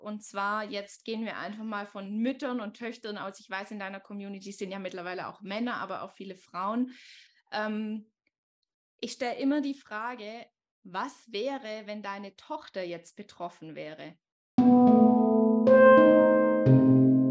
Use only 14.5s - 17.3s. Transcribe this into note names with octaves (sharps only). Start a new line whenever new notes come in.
B3
A3
C5
D#4
C3